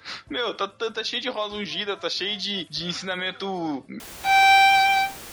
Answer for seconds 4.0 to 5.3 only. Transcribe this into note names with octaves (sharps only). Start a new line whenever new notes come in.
G5